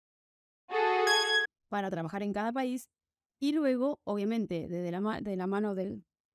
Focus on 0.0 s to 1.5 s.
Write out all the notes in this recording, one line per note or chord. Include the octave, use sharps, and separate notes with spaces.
F#4 G#4 A4
G#6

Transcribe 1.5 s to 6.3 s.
para trabajar en cada país. Y luego, obviamente, desde la, de la mano del